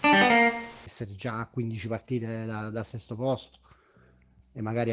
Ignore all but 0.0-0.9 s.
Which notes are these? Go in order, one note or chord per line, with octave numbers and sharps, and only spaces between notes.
D4
G3
B3
A#3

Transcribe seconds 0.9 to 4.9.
essere già a 15 partite da, dal sesto posto e magari